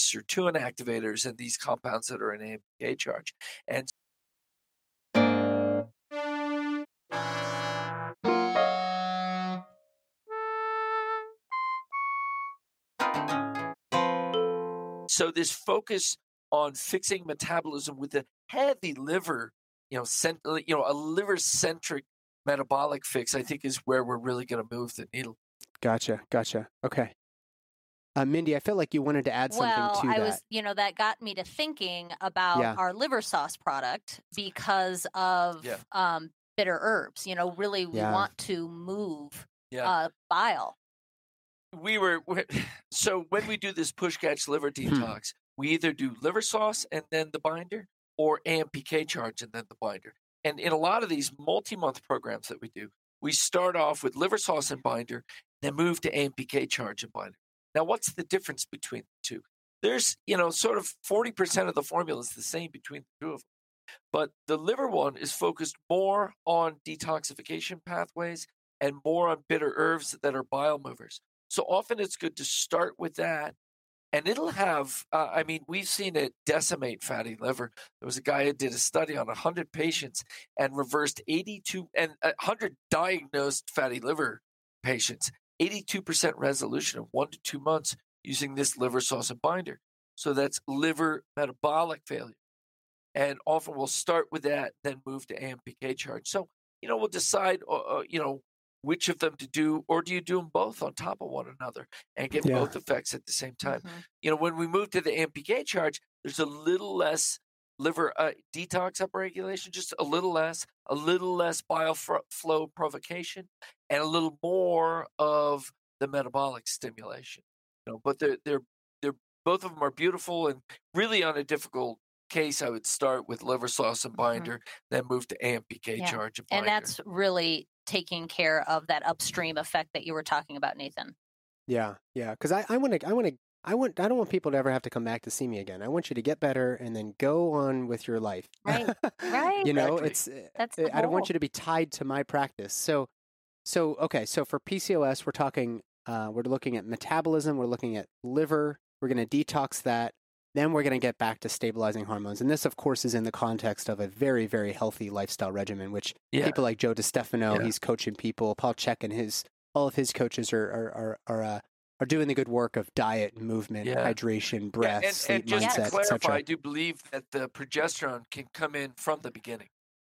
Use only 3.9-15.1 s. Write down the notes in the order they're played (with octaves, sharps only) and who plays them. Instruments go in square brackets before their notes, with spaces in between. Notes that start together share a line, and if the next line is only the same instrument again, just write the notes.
[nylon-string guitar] G#2 A#3 D4 D5
[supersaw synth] D4
[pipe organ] A#2 E3 [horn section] C#4 D4
[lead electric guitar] F#3 F#5 [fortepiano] A#3 F4
[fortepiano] C#5 D#5 F5
[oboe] A4
C6
C#6
[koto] B3 C4 D#4 F4 A#4 B4
D3 A3 C4
A2 C#4 D#5 G#5
E3 G#4
F3 C4 B4
[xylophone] A4